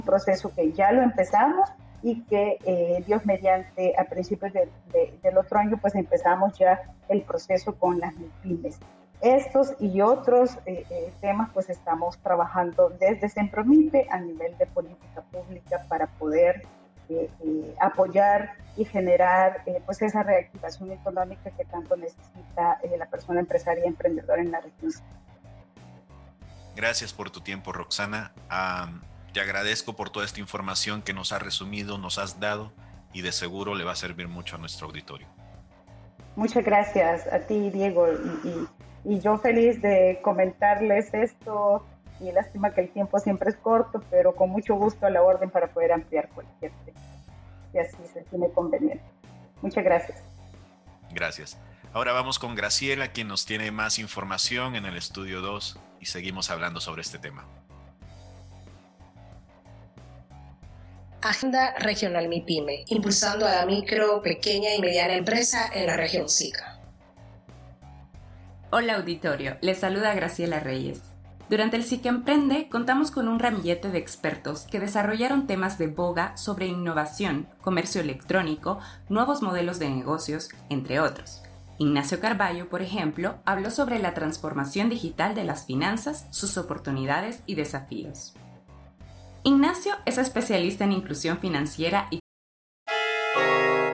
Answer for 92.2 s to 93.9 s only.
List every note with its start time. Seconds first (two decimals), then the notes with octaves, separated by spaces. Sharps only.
92.88 G#4 A4 E5 F5 G#5
93.35 C3 D#3 C#5 C#6 A#6